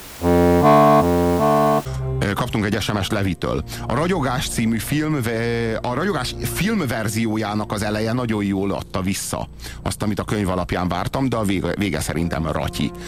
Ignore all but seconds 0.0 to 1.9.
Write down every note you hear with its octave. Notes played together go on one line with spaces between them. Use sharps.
F2
D3 A3
F2
D3 A3